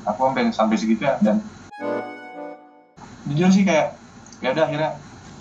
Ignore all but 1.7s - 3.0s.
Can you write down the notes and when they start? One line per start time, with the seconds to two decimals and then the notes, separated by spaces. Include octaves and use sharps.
1.72 G#5
1.80 A#2 G#3 B3 D4 F#5
2.33 F3 B3 D4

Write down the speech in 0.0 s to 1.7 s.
Aku sampai sampai segitu ya dan